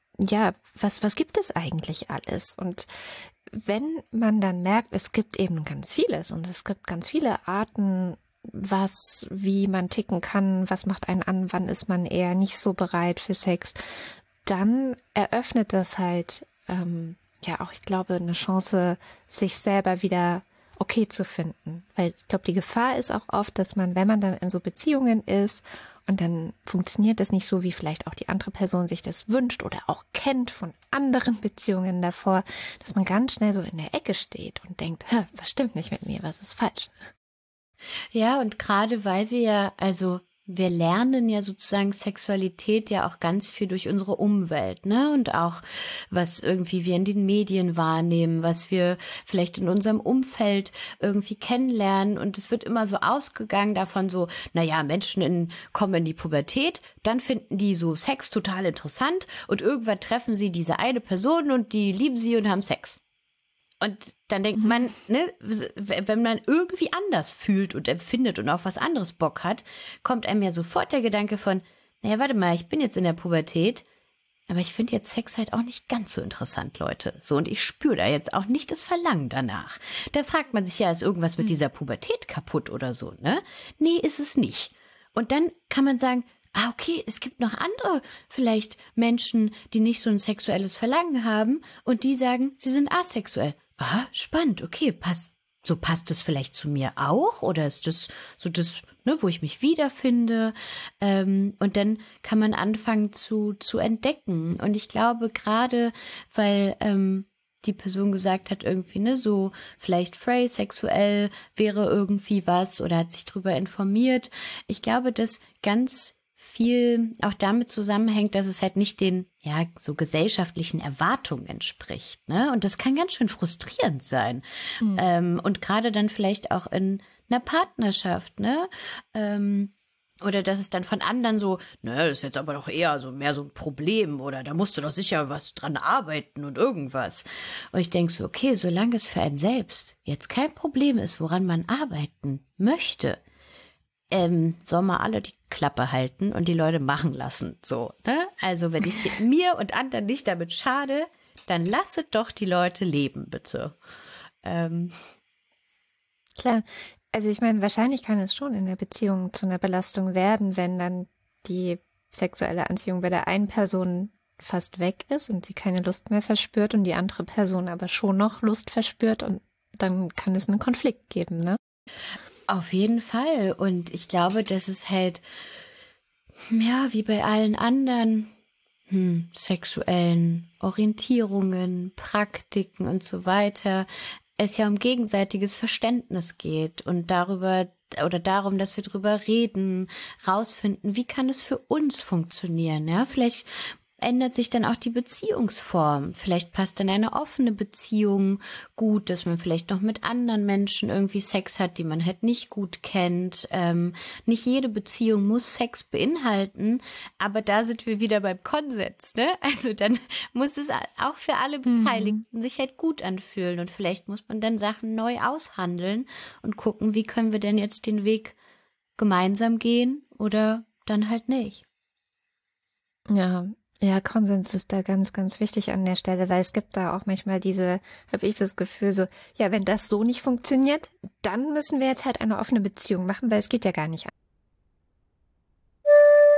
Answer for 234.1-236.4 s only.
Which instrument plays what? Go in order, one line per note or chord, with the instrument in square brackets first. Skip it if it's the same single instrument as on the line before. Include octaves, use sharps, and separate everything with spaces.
[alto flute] D5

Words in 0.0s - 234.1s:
ja, was, was gibt es eigentlich alles? Und wenn man dann merkt, es gibt eben ganz vieles und es gibt ganz viele Arten, was, wie man ticken kann, was macht einen an, wann ist man eher nicht so bereit für Sex, dann eröffnet das halt ähm, ja auch, ich glaube, eine Chance, sich selber wieder okay zu finden. Weil ich glaube, die Gefahr ist auch oft, dass man, wenn man dann in so Beziehungen ist und dann funktioniert das nicht so, wie vielleicht auch die andere Person sich das wünscht oder auch kennt von anderen Beziehungen davor, dass man ganz schnell so in der Ecke steht und denkt, was stimmt nicht mit mir, was ist falsch. Ja, und gerade weil wir ja, also wir lernen ja sozusagen Sexualität ja auch ganz viel durch unsere Umwelt, ne? Und auch was irgendwie wir in den Medien wahrnehmen, was wir vielleicht in unserem Umfeld irgendwie kennenlernen. Und es wird immer so ausgegangen davon so, na ja, Menschen in, kommen in die Pubertät, dann finden die so Sex total interessant und irgendwann treffen sie diese eine Person und die lieben sie und haben Sex. Und dann denkt mhm. man, ne, wenn man irgendwie anders fühlt und empfindet und auf was anderes Bock hat, kommt einem ja sofort der Gedanke von, naja, warte mal, ich bin jetzt in der Pubertät, aber ich finde jetzt Sex halt auch nicht ganz so interessant, Leute. So, und ich spüre da jetzt auch nicht das Verlangen danach. Da fragt man sich ja, ist irgendwas mit mhm. dieser Pubertät kaputt oder so, ne? Nee, ist es nicht. Und dann kann man sagen, ah, okay, es gibt noch andere vielleicht Menschen, die nicht so ein sexuelles Verlangen haben und die sagen, sie sind asexuell. Ah, spannend, okay, passt. So passt es vielleicht zu mir auch oder ist das so das, ne, wo ich mich wiederfinde? Ähm, und dann kann man anfangen zu zu entdecken. Und ich glaube gerade, weil ähm, die Person gesagt hat, irgendwie, ne, so vielleicht Frey sexuell wäre irgendwie was oder hat sich drüber informiert. Ich glaube, dass ganz viel auch damit zusammenhängt, dass es halt nicht den, ja, so gesellschaftlichen Erwartungen entspricht, ne? Und das kann ganz schön frustrierend sein. Mhm. Ähm, und gerade dann vielleicht auch in einer Partnerschaft, ne? Ähm, oder dass es dann von anderen so, ne, das ist jetzt aber doch eher so mehr so ein Problem oder da musst du doch sicher was dran arbeiten und irgendwas. Und ich denke so, okay, solange es für einen selbst jetzt kein Problem ist, woran man arbeiten möchte, ähm, soll man alle die Klappe halten und die Leute machen lassen. So, ne? Also wenn ich mir und anderen nicht damit schade, dann lasset doch die Leute leben, bitte. Ähm. Klar, also ich meine, wahrscheinlich kann es schon in der Beziehung zu einer Belastung werden, wenn dann die sexuelle Anziehung bei der einen Person fast weg ist und sie keine Lust mehr verspürt und die andere Person aber schon noch Lust verspürt und dann kann es einen Konflikt geben, ne? Auf jeden Fall. Und ich glaube, dass es halt, ja, wie bei allen anderen hm, sexuellen Orientierungen, Praktiken und so weiter, es ja um gegenseitiges Verständnis geht und darüber oder darum, dass wir drüber reden, rausfinden, wie kann es für uns funktionieren, ja? Vielleicht ändert sich dann auch die Beziehungsform. Vielleicht passt dann eine offene Beziehung gut, dass man vielleicht noch mit anderen Menschen irgendwie Sex hat, die man halt nicht gut kennt. Ähm, nicht jede Beziehung muss Sex beinhalten, aber da sind wir wieder beim Konsens, ne? Also dann muss es auch für alle mhm. Beteiligten mhm. sich halt gut anfühlen und vielleicht muss man dann Sachen neu aushandeln und gucken, wie können wir denn jetzt den Weg gemeinsam gehen oder dann halt nicht. Ja, ja, Konsens ist da ganz, ganz wichtig an der Stelle, weil es gibt da auch manchmal diese, habe ich das Gefühl so, ja, wenn das so nicht funktioniert, dann müssen wir jetzt halt eine offene Beziehung machen, weil es geht ja gar nicht